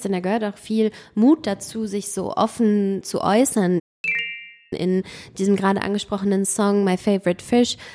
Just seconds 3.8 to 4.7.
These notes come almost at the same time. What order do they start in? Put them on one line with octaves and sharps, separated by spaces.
E7 D7 C7 A#6 F7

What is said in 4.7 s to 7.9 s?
In diesem gerade angesprochenen Song My Favorite Fish